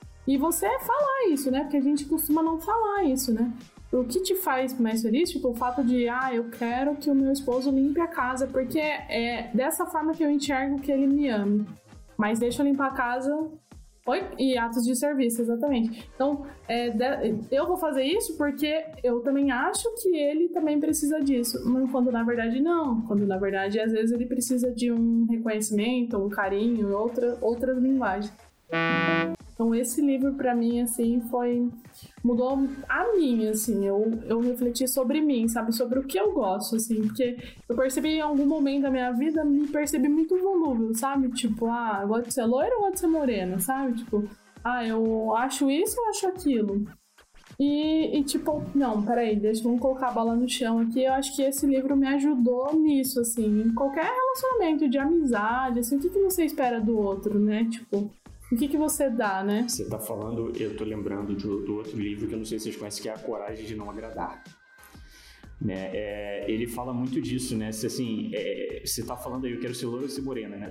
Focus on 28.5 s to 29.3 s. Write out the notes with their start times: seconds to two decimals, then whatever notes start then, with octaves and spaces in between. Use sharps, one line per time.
28.72 E3 E4
28.90 F#2
29.07 E4